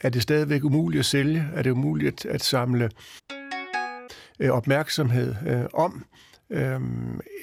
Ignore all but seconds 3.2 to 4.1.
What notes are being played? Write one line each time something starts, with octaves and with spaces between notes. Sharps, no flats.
C#4
F#4
B3 G#5